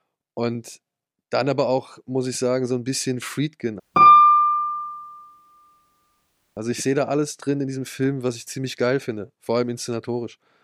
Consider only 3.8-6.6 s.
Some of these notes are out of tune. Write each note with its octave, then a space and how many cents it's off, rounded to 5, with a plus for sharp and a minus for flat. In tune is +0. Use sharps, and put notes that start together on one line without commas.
D6 +30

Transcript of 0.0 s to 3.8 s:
Und dann aber auch, muss ich sagen, so ein bisschen Friedkin.